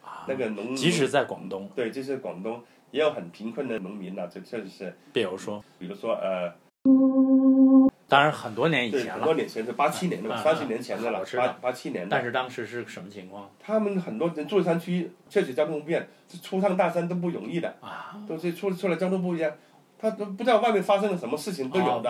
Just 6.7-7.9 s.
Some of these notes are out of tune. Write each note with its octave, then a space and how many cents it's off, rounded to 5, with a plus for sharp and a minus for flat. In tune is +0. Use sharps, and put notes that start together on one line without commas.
C4 +25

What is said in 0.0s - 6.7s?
那个农即使在广东，对，就是广东也有很贫困的农民呐、这确实是，比如说，比如说呃，